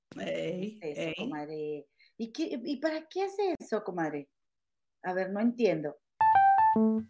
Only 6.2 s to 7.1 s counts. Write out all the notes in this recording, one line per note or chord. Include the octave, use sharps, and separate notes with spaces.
A5
G5
A5
A3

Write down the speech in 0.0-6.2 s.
eso, comadre. ¿Y, qué, ¿Y para qué hace eso, comadre? A ver, no entiendo.